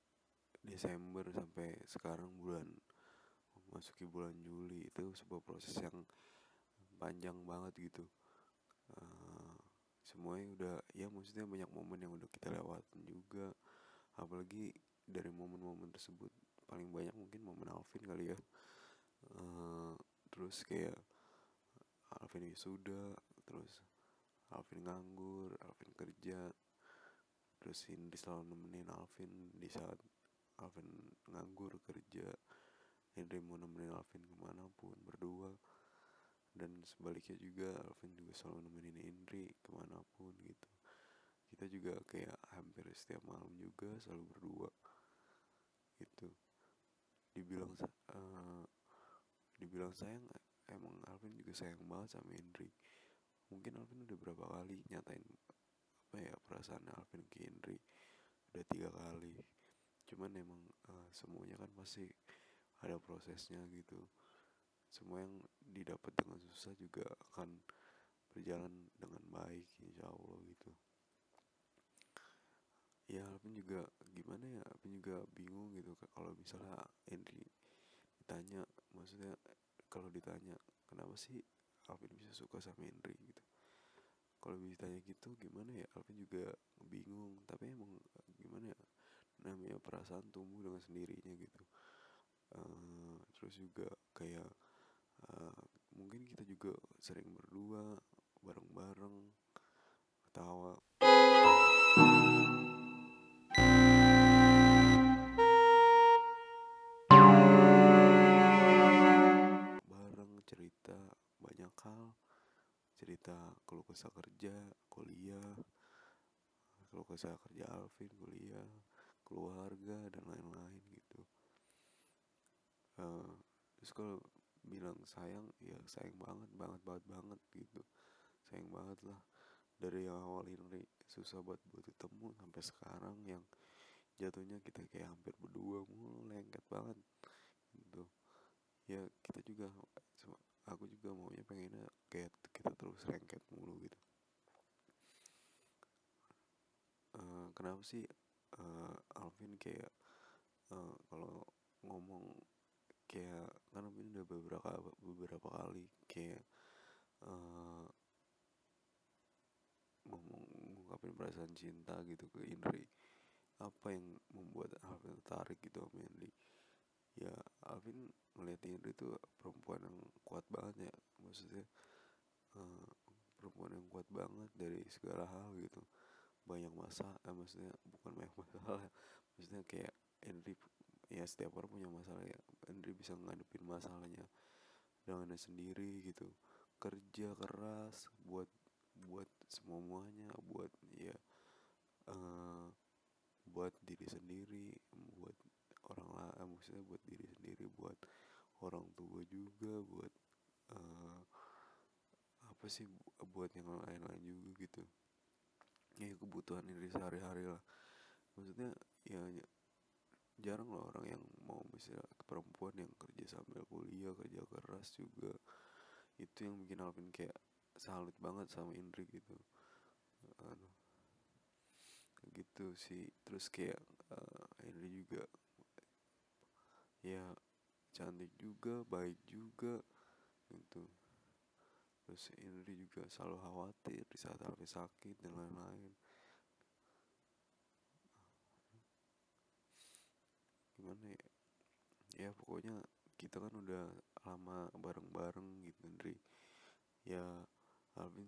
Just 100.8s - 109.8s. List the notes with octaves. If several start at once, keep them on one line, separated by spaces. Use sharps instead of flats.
C4 G#4 B4
A#5 B5 E6
B2 D#3 A5
A#1 C4 G5 B6
A#4
C#3 F#3 G3 D4 C6